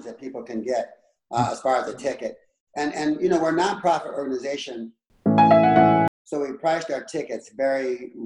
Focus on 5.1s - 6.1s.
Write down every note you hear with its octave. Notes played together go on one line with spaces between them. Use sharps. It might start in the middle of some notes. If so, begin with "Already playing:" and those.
A2 E3 A3 C#4
G#5
E5
F#5
A2 E3 A3 C#4 F#5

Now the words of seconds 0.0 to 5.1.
that people can get uh, as far as a ticket. And and you know, we're a nonprofit organization,